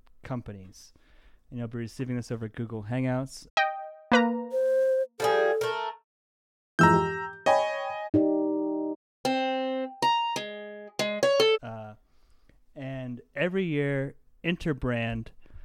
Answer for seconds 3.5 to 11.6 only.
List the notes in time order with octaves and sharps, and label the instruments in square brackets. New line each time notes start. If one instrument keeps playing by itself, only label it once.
[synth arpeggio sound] D#5 G5
A#3 B4 A#5
[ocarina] C5
[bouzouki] F3 G3 G#4 [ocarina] A4
[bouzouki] A3 A#4
[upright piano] F2 G#2 E3 [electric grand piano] A#5 E6 G6
[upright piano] G4
[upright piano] C#5 G5 B5 [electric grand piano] D#5 G#5
[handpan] D#4 G4 D5
[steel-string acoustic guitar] C4
A#5
G#3
G#3
C#5
A4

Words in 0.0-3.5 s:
companies, and you'll be receiving this over Google Hangouts.